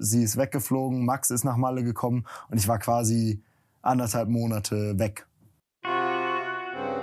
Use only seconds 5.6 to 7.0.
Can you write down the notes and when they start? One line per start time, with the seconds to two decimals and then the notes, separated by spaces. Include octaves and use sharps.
5.85 C3 F4 F#4
6.73 G2 C#3 C4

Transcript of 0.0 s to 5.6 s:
Sie ist weggeflogen, Max ist nach Malle gekommen und ich war quasi anderthalb Monate weg